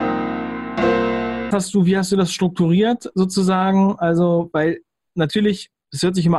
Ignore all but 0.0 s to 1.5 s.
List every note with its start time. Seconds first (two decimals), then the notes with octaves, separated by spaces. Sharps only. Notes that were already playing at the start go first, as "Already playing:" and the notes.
Already playing: C2 A#2 F3 C4 D#4
0.78 C2 A#2 A#3 F4 C5